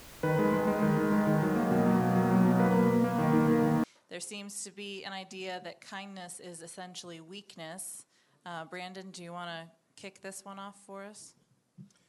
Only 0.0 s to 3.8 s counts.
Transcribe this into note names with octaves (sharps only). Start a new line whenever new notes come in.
D#3 B4
G#3
G#3
G#3
D#3
G#3
G#3
D#3
F#3
A#3
B2
F#3
A#3
F#3
F#3
B2
A#3 B4
A#3
A#3
A#3
D#3
D#3
A#3
D#3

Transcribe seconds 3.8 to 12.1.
There seems to be an idea that kindness is essentially weakness. Uh, Brandon, do you want to kick this one off for us?